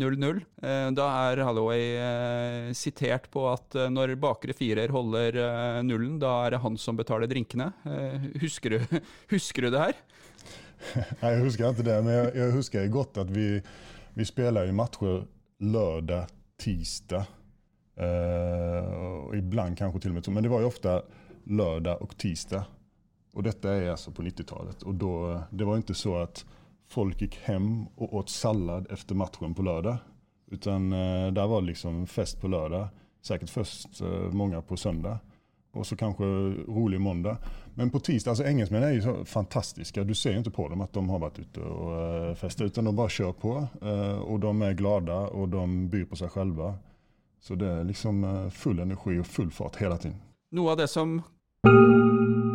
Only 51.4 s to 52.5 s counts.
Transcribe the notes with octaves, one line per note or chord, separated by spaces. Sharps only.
A#2 A3 A#3 G4 D#6 F6